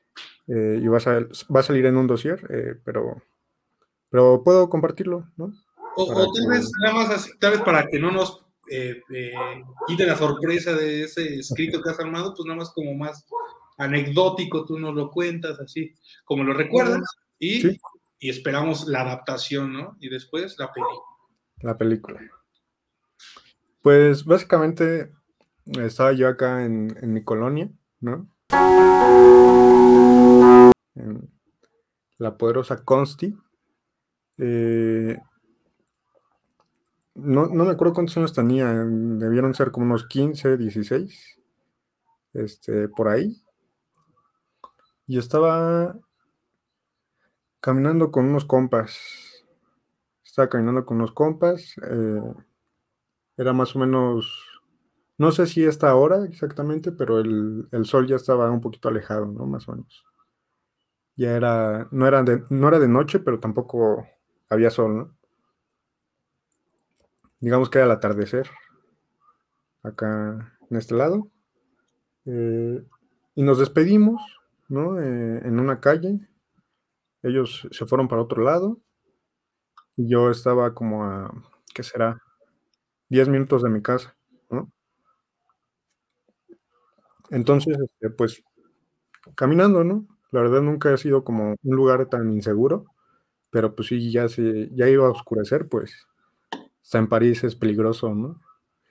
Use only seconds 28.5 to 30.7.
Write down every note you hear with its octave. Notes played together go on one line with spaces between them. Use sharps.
F#3 C#4
F#3
B2
B2
F#3
B2
B2
B2
B2 B3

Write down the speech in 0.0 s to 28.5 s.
Eh, y va a, va a, salir en un dossier, eh, pero pero puedo compartirlo, ¿no? O, tal vez nada más así, tal vez para que no nos eh, eh, quite la sorpresa de ese escrito que has armado, pues nada más como más anecdótico, tú nos lo cuentas así, como lo recuerdas, y, y esperamos la adaptación, ¿no? Y después la película. La película. Pues básicamente estaba yo acá en, en mi colonia, ¿no?